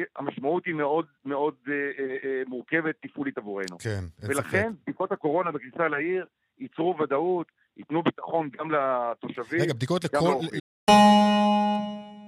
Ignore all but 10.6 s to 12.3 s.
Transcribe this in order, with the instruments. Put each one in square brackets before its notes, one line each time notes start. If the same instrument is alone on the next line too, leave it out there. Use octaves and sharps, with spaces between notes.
[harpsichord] G#3